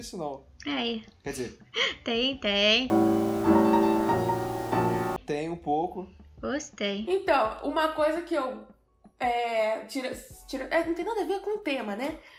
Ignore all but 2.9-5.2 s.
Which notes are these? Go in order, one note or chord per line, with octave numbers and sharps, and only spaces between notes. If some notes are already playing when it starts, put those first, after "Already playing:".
Already playing: A1 A2 G3 F#5
A1 A2 G3 A5
A#5
A5
A#5
A5
A#1 A#2 F#3 A#5
A#5
A#1 A#2 F#3 A5